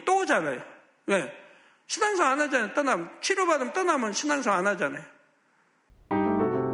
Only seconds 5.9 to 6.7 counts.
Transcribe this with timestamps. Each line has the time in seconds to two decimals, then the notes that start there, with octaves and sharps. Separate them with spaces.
6.11 G2 D#4 G4
6.26 A3
6.39 C3 F#4 A4
6.53 C3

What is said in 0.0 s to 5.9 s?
또 오잖아요. 왜? 신앙성 안 하잖아요. 떠나면. 치료받으면 떠나면 신앙성 안 하잖아요.